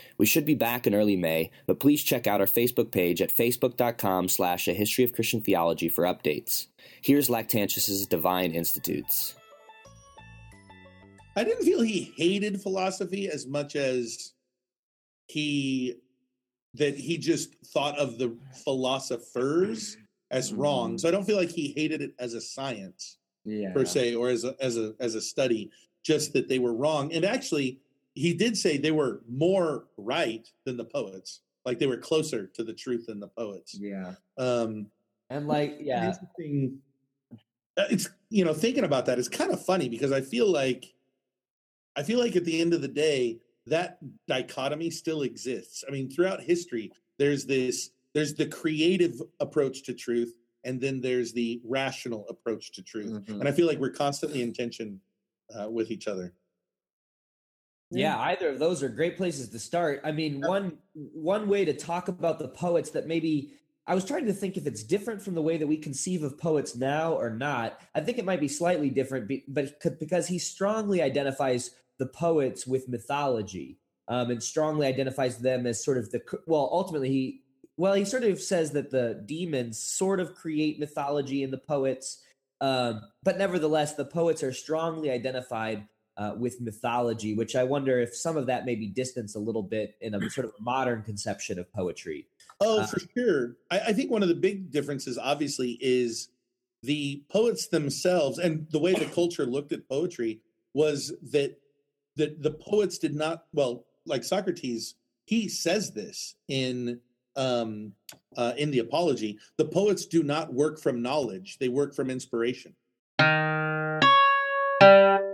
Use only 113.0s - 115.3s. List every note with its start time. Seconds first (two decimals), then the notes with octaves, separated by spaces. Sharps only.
113.19 D#3
114.02 C#5
114.81 G3